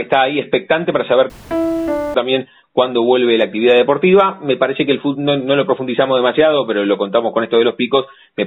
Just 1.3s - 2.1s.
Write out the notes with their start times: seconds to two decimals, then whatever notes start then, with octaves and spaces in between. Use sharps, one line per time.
1.51 E4
1.88 D4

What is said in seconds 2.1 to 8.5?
también cuándo vuelve la actividad deportiva. Me parece que el fútbol, no, no, lo profundizamos demasiado, pero lo contamos con esto de los picos, me